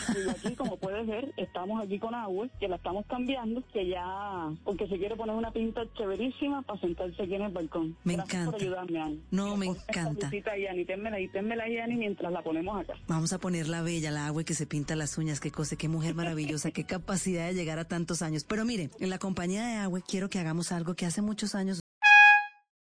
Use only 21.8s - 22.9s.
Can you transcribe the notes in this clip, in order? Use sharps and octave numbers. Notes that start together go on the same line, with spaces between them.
G#5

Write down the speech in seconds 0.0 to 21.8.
Y aquí, como puedes ver, estamos aquí con agua, que la estamos cambiando, que ya, porque se quiere poner una pinta chéverísima para sentarse aquí en el balcón. Me gracias encanta. por ayudarme, Ani. No, me encanta. visita ahí, Ani, ténmela ahí, ténmela ahí, Ani, mientras la ponemos acá. Vamos a poner la bella, la agua que se pinta las uñas, qué cosa, qué mujer maravillosa, qué capacidad de llegar a tantos años. Pero mire, en la compañía de agua quiero que hagamos algo que hace muchos años